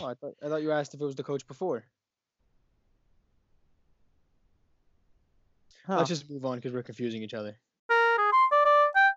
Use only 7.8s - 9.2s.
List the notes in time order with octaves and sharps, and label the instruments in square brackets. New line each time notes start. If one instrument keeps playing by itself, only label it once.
[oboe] A#4
G#4
C6
D5
D5
G5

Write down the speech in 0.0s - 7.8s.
Oh, I thought I thought you asked if it was the coach before. Huh. Let's just move on because we're confusing each other.